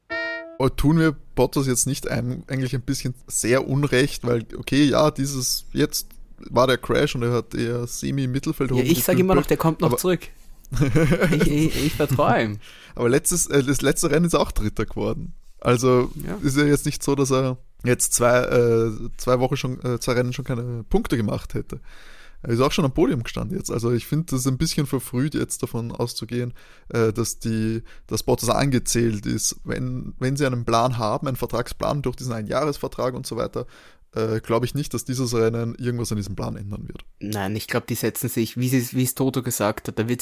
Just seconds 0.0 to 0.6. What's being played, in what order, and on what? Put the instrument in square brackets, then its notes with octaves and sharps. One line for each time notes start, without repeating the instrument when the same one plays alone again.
[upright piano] E4 [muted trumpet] A#4